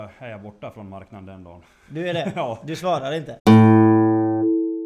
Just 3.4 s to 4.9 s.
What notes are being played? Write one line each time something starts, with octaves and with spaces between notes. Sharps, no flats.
A2